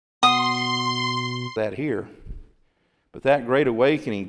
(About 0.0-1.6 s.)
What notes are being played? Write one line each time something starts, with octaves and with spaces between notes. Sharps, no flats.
B2 F#5 C6 D#6